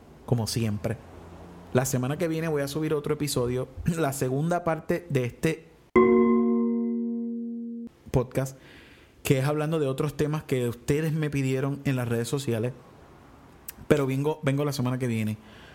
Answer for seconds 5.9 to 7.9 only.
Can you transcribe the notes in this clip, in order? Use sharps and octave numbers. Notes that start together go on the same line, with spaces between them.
A#3 F#4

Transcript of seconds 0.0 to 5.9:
como siempre. La semana que viene voy a subir otro episodio, la segunda parte de este